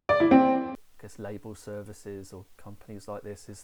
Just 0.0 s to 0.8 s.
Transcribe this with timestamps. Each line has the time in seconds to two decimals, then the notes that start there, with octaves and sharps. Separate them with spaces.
0.09 D5
0.20 E4
0.31 C4